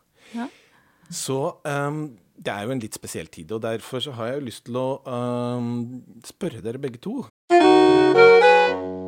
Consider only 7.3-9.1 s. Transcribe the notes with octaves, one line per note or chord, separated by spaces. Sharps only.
F4
D#2 D#4 F#4
C#3
F#3 F#4 A#4
F#3 G#4 B4
F#2